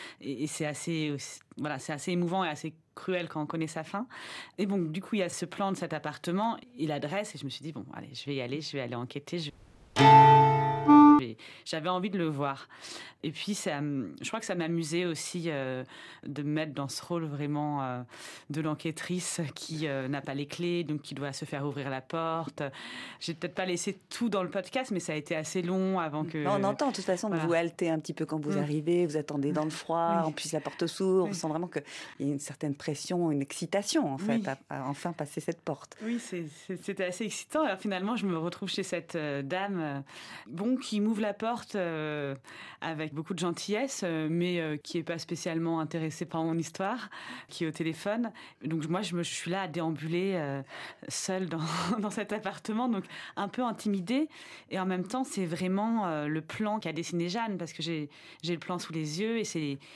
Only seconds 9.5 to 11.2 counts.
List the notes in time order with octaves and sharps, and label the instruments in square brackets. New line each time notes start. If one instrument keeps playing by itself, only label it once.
[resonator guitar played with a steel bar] A2 C#3 A4
[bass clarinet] D4